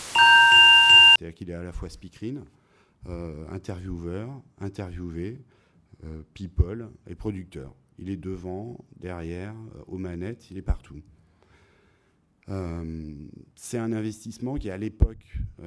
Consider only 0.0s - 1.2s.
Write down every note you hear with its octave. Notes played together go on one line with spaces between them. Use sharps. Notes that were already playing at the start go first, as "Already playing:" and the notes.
A#5 G6 F7
F7
F7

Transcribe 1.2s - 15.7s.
C'est-à-dire qu'il est à la fois speakerine, euh, intervieweur, interviewé, euh, people et producteur. Il est devant, derrière, aux manettes, il est partout. c'est un investissement qui, à l'époque,